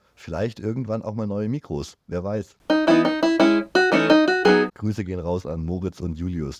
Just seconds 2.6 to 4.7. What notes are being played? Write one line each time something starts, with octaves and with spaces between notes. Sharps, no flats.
D#4
E3 B3 D#4 E4
D#4
E4
G#3 C#4 E4
F#4
E3 A3 C#4 D#4
D#4
F#4
F#3 B3 D#4 G#4